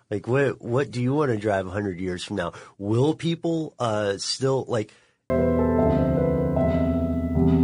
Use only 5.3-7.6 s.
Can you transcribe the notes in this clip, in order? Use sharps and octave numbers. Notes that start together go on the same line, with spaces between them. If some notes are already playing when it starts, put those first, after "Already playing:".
Already playing: E2 B2 G3 C5 E5
B4
A4
D2 C3 F3 E5
C5
B4
C5
E2 C3 G3 E5
E2 C3 E3 G3